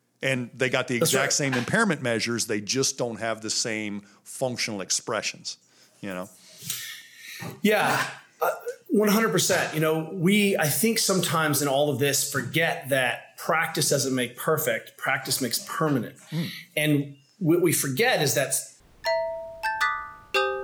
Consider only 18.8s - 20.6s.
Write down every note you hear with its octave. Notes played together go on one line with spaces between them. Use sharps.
E5 A#5 A6
A5 G6 A6
D6 D#6 F#6 A6 B6
G4 C5 G#5 D#6 G6 F7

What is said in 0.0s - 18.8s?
And they got the exact right. same impairment measures, they just don't have the same functional expressions, you know? Yeah. Uh, 100%. You know, we, I think sometimes in all of this forget that practice doesn't make perfect, practice makes permanent. Mm. And what we forget is that